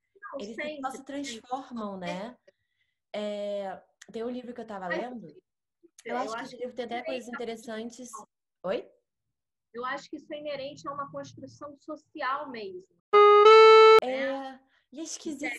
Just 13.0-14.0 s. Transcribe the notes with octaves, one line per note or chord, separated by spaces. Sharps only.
G#4
A4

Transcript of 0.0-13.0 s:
Não, eles sempre. só se transformam, né? É, tem um livro que eu estava lendo. Eu, eu acho que esse livro tem até coisas interessantes. Oi? Eu acho que isso é inerente a uma construção social mesmo.